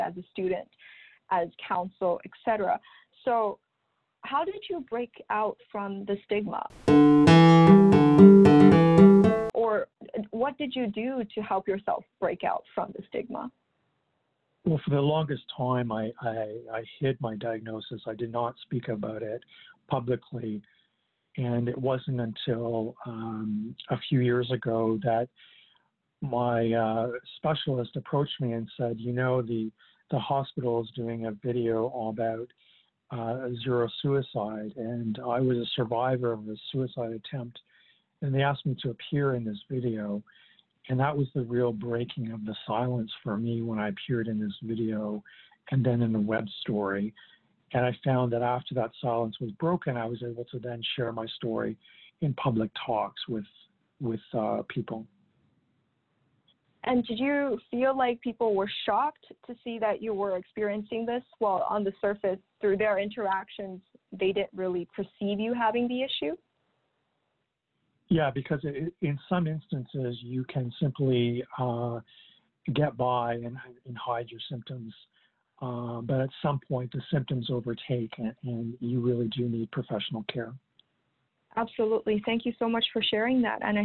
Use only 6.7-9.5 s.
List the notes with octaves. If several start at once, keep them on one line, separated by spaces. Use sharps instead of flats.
D3
E3
G3
D3
G3
D3
G3
E3
G3
A3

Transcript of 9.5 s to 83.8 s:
or what did you do to help yourself break out from the stigma? Well, for the longest time, I, I, I hid my diagnosis. I did not speak about it publicly and it wasn't until um, a few years ago that my uh, specialist approached me and said, you know, the the hospital is doing a video all about uh, zero suicide, and I was a survivor of a suicide attempt, and they asked me to appear in this video, and that was the real breaking of the silence for me when I appeared in this video, and then in the web story. And I found that after that silence was broken, I was able to then share my story in public talks with with uh, people. And did you feel like people were shocked to see that you were experiencing this? While on the surface, through their interactions, they didn't really perceive you having the issue. Yeah, because it, in some instances, you can simply uh, get by and, and hide your symptoms uh, but at some point, the symptoms overtake, and, and you really do need professional care. Absolutely. Thank you so much for sharing that. And I